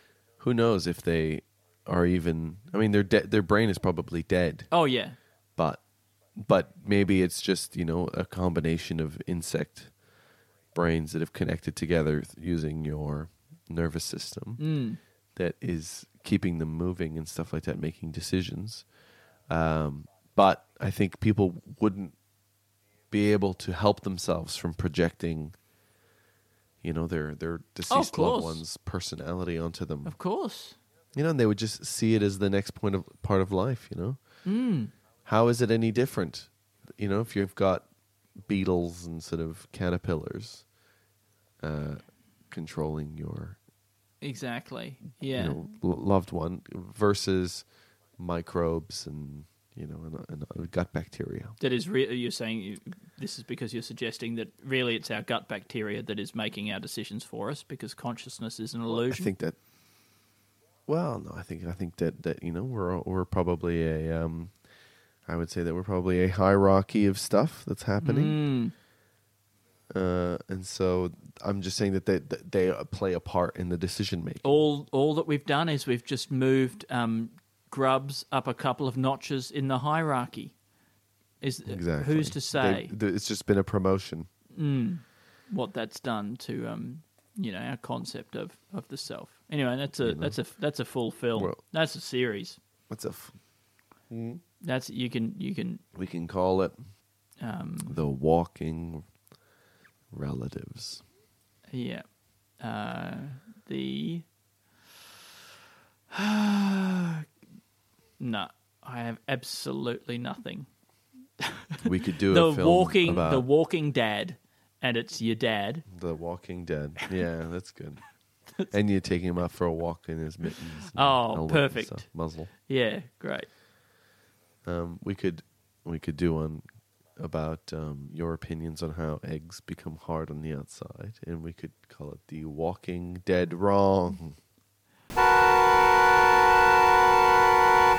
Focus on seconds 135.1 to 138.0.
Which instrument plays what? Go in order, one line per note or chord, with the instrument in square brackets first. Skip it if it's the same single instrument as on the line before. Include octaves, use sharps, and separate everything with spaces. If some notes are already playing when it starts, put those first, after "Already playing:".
[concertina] F#4 A#4 B4 A5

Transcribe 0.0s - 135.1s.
who knows if they are even? I mean, their de- their brain is probably dead, Oh yeah, but but maybe it's just you know a combination of insect brains that have connected together using your nervous system mm. that is keeping them moving and stuff like that, making decisions. Um, but I think people wouldn't be able to help themselves from projecting, you know, their their deceased loved one's personality onto them. of course. You know, and they would just see it as the next point of part of life. You know, Mm. How is it any different? You know, if you've got beetles and sort of caterpillars uh, controlling your Exactly. Yeah. you know, l- loved one versus microbes and you know and, and uh, gut bacteria. That is, re- you're saying you, this is because you're suggesting that really it's our gut bacteria that is making our decisions for us because consciousness is an illusion. I think that. Well, no, I think I think that that you know we're we're probably a um, I would say that we're probably a hierarchy of stuff that's happening, Mm. uh, and so I'm just saying that they that they play a part in the decision making. All, all that we've done is we've just moved um, grubs up a couple of notches in the hierarchy. Is Exactly. who's to say They- it's just been a promotion. mm, what that's done to um, you know our concept of, of the self? Anyway, that's a You know. that's a that's a full film. Well- that's a series. What's a? F- That's you can you can we can call it um, the walking relatives. Yeah. Uh, the. no, I have absolutely nothing. We could do the a film walking, about the Walking Dad, and it's your dad. The Walking Dead. Yeah, that's good. and you're taking him out for a walk in his mittens. and Oh, perfect. stuff, Muzzle. Yeah, great. Um, we could we could do one about um, your opinions on how eggs become hard on the outside, and we could call it the Walking Dead wrong.